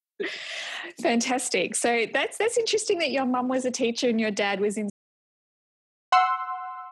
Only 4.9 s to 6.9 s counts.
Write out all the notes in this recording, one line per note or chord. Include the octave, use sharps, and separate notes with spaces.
F#5 C6 E6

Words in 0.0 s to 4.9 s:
Fantastic. So that's that's interesting that your mum was a teacher and your dad was in